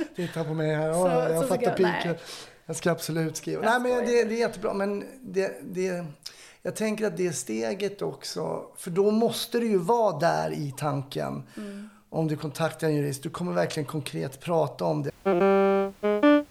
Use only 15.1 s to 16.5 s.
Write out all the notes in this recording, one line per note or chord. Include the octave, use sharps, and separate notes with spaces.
G3
F3
G3
G#3
D4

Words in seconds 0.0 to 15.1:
tittar på mig här. Ja, så, jag så fattar piken. Jag ska absolut skriva. nej, men det, det, är jättebra. Men det, det, jag tänker att det steget också. För då måste du ju vara där i tanken. Mm. Om du kontaktar en jurist. Du kommer verkligen konkret prata om det.